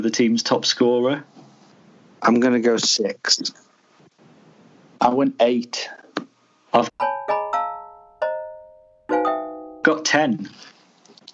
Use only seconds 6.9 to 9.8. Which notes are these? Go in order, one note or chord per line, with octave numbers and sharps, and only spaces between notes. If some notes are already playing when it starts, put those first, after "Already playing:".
C#5 G#5 A5 B5
G#4 D#5 G#5 A#5 B5
F5 A5 A#5 E6
C5 D#5 A#5
D#4 F#4 B4 C5 F5 G#5
E5 G5 D#6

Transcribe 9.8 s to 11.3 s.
got 10.